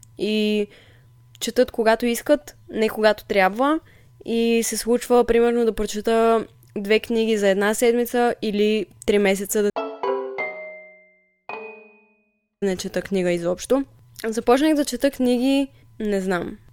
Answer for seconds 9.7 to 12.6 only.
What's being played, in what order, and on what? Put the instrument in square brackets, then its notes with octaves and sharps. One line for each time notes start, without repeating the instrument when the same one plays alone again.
[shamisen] C#4 A4 E5
[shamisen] C4 B4 [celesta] G4 C5
[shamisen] F#3 D#5 [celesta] C7
[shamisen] G#3 A3 [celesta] D#7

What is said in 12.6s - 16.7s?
не чета книга изобщо. Започнах да чета книги, не знам,